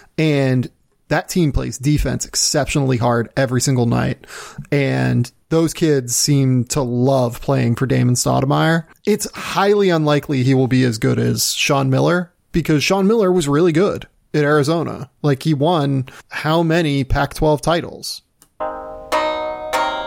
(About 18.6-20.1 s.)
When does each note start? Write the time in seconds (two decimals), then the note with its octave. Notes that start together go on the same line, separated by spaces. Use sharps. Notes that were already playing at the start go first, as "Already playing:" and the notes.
Already playing: D#3 G#3 C4
19.12 B2 F#3 B3 D#4
19.73 C3 D#3 F#3 A#3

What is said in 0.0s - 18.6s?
And that team plays defense exceptionally hard every single night. And those kids seem to love playing for Damon Stoudemire. It's highly unlikely he will be as good as Sean Miller because Sean Miller was really good at Arizona. Like he won how many Pac 12 titles?